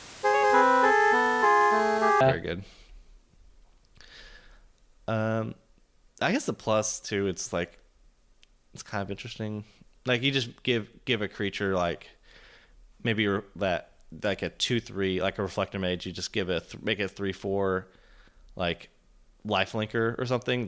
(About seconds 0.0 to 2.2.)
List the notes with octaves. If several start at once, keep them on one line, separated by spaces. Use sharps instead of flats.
G#4 C5
C#5
C5
C4 B4
G#4 A4
B3
F4 G#4
A3
G4 G#4